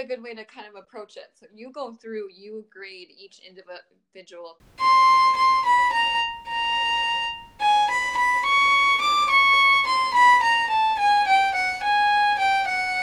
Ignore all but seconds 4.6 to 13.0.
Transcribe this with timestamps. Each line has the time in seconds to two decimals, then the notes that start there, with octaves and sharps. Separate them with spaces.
4.80 C6
5.37 C6
5.65 B5
5.92 A#5
6.49 A#5
7.61 G#5
7.90 B5
8.17 B5
8.46 C#6
9.01 D6
9.30 C#6
9.87 C6
10.14 B5
10.43 A#5
10.70 A5
10.99 G#5
11.27 G5
11.54 F#5
11.83 G#5
12.39 G5
12.68 F#5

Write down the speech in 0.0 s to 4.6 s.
a good way to kind of approach it. So you go through, you grade each individual